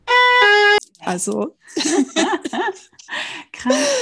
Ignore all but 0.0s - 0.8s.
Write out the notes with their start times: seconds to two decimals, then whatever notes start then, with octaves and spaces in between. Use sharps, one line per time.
0.08 B4
0.41 G#4